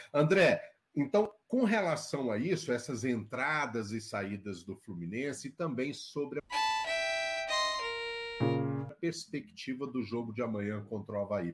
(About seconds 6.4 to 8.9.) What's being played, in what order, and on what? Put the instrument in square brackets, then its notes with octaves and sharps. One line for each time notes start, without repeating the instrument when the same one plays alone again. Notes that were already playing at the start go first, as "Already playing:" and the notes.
[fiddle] A5 B5
E5 G5
D#5 C6
A#4
[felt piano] A#2 C#3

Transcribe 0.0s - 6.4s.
André, então, com relação a isso, essas entradas e saídas do Fluminense e também sobre